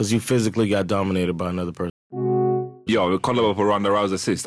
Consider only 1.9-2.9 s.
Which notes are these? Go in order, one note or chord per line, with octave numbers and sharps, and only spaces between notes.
C3 G#3 F#4